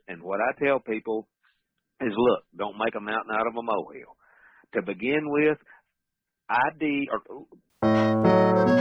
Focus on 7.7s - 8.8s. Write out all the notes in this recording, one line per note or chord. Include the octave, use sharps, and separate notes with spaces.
A2 D#5
F#3 A3 D#5
C5
B2 C#5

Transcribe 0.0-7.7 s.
And what I tell people is look, don't make a mountain out of a molehill. To begin with, ID or